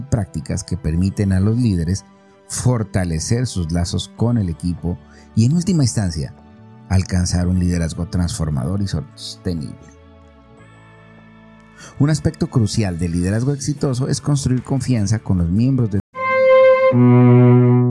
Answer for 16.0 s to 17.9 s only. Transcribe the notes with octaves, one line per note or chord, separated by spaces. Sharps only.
C5
B2